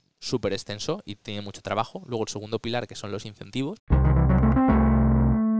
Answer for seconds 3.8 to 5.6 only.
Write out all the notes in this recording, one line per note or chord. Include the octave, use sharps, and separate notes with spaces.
C2 C3 D#3
D#3
E3
F#3
A3
C4
C2 C3 A3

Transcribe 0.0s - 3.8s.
súper extenso y tiene mucho trabajo. Luego el segundo pilar que son los incentivos.